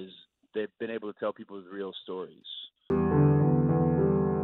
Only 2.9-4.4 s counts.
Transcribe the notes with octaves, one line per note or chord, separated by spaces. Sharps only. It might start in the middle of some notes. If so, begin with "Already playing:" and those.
Already playing: E2 G3
D3
E2
E2
G3